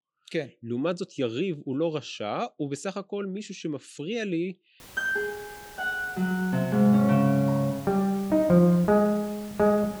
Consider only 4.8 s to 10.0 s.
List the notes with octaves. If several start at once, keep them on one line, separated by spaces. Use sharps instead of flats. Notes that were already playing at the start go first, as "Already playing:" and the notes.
G6
G#4
F#5
F#3
C3
G#2
C#4
C#3
A#5
G3
D#4
F3
G#3
G#3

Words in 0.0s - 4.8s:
כן. לעומת זאת יריב הוא לא רשע, הוא בסך הכל מישהו שמפריע לי